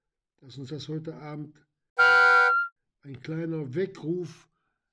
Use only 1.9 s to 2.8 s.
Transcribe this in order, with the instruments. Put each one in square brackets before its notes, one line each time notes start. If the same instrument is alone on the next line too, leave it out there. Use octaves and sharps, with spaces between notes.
[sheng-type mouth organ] B4 F#5 G5 [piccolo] F6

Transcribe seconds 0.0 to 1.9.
dass uns das heute Abend